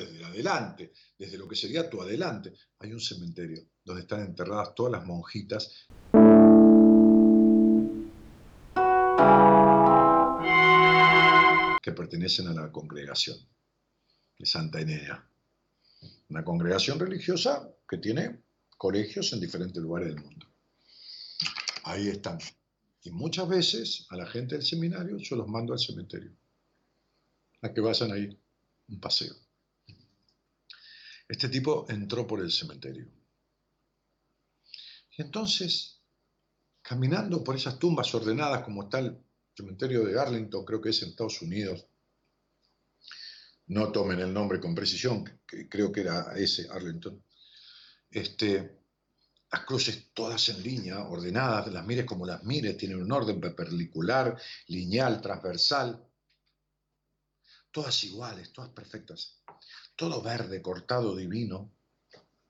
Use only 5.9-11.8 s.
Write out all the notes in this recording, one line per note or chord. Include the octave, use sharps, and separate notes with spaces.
A3 D4 E4
F#4 B4
C#3 E3 G3
C4
E3 F#4 F#5 C6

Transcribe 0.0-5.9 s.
desde adelante, desde lo que sería tu adelante. Hay un cementerio donde están enterradas todas las monjitas